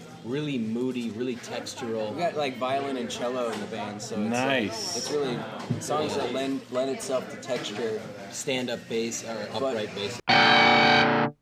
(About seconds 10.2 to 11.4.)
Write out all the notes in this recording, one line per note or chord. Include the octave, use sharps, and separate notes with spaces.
A#2 D3 F#5 G5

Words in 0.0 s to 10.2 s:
really moody, really textural. We got like violin and cello in the band, so it's, uh, Nice. it's really songs that lend lend itself to texture. Stand up bass or But upright bass.